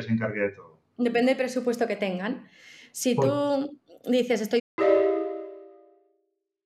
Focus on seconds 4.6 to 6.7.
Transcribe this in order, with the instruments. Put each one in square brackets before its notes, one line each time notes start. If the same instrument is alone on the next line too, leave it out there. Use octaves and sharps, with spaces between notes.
[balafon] E4 G4 G#4 D5 D#5 F5